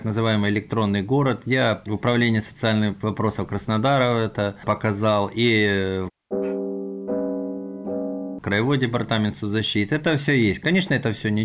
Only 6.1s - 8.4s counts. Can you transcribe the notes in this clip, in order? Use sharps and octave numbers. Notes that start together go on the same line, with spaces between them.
G3 C#4 G4 B4 D#5
G3 C#4 G4 B4 D#5
G3 C#4 G4 B4 D#5